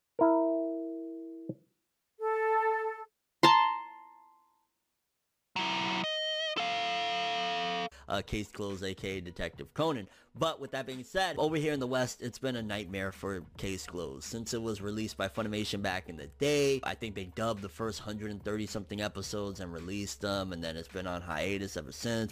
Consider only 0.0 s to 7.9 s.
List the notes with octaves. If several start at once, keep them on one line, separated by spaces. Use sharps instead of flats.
E4 A#4
A4
A5 A#5 C6
F#3 E4
D#5
A4 F5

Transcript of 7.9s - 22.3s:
uh, Case Closed aka Detective Conan. But with that being said, over here in the West, it's been a nightmare for Case Closed. Since it was released by Funimation back in the day, I think they dubbed the first 130 something episodes and released them, and then it's been on hiatus ever since,